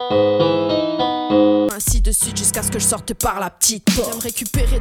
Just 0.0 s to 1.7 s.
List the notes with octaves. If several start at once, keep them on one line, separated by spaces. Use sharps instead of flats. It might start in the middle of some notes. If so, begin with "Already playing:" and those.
Already playing: B3
G#2
E3
D#4
B3
G#2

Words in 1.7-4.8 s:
ainsi de suite jusqu'à ce que je sorte par la petite porte. J'aime récupérer